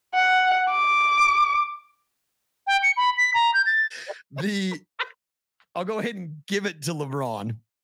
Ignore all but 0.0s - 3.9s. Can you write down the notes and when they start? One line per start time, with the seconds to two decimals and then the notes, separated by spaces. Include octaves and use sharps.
0.15 F#5
0.70 D6
2.67 G5
2.83 C#7
2.97 B5
3.17 B6
3.34 A#5
3.54 G6
3.66 A6